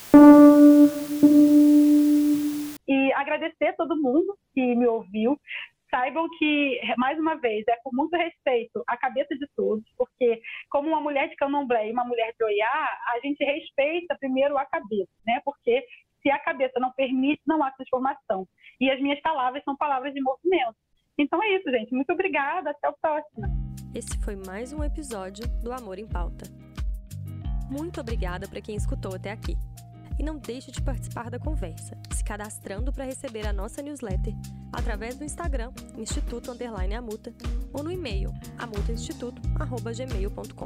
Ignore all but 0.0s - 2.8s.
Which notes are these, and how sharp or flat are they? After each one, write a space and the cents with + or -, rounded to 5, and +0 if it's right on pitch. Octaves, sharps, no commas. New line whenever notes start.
D4 -5
D4 +10